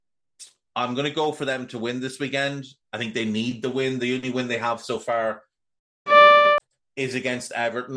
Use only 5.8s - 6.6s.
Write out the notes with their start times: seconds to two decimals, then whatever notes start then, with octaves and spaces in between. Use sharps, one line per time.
6.09 D5